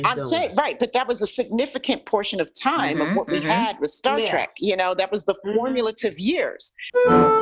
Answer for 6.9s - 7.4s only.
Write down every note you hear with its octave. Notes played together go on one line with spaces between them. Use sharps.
B4
E2 D3 F3 A4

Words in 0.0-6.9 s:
I'm saying right, but that was a significant portion of time Mhm, of what we mhm. had with Star Yeah. Trek. You know, that was the Mhm. formulative years.